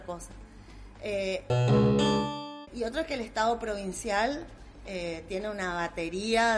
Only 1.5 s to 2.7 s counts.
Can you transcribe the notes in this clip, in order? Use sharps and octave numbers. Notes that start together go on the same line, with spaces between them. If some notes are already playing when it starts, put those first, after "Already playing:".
Already playing: B2
C#2
D4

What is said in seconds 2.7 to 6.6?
y otro es que el Estado provincial eh, tiene una batería